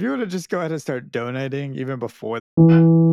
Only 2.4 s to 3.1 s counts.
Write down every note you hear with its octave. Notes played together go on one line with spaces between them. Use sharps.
E3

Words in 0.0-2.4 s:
you were to just go ahead and start donating even before